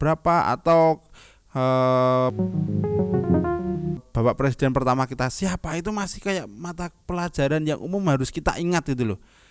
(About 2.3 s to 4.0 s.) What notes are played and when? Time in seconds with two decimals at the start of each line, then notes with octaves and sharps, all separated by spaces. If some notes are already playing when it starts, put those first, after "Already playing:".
Already playing: G#2 F#4
2.39 F#3
2.54 D#3
2.68 G#2
2.84 F2 G#4
2.99 F#3
3.14 C3 F#4
3.24 F4
3.29 F2 D#4
3.44 D#2 F4
3.59 F#3
3.75 D#3